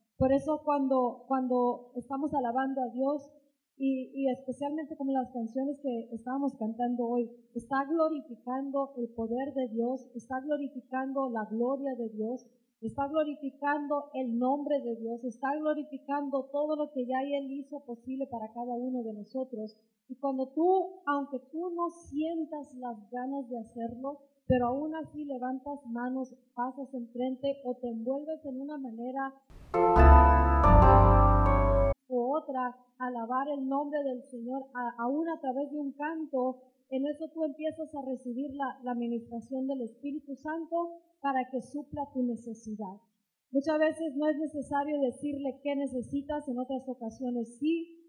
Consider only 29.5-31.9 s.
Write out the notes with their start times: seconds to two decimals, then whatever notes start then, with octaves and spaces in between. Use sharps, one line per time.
29.74 F3 A4
29.96 C#2 B3 E4 A5
30.63 G1 F3 D4 D5 A#5
30.82 G3 C4 D6
31.46 C#5